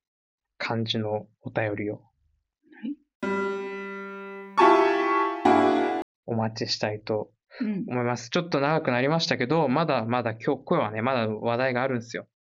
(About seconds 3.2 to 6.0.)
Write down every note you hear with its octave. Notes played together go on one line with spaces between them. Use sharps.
G3
E4 F4 G4 G#5 A5 C#6
A#3 D4 E4 F#4 G#4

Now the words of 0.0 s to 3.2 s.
感じのお便りをい